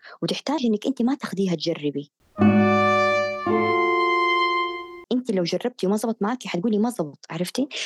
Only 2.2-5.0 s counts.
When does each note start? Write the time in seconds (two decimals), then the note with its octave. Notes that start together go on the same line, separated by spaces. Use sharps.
2.38 G#2 F#4 D5
3.46 F4 F#4 A4 C6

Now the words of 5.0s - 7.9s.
أنت لو جربتي وما زبط معك حتقولي ما زبط عرفتي؟